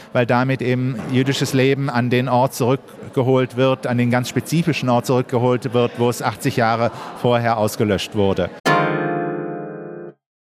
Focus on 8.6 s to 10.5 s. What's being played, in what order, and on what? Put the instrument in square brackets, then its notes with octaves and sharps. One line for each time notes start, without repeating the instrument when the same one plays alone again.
[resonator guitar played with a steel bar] D3 D#3 F3 G#3 F4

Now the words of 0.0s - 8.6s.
weil damit eben jüdisches Leben an den Ort zurückgeholt wird, an den ganz spezifischen Ort zurückgeholt wird, wo es 80 Jahre vorher ausgelöscht wurde.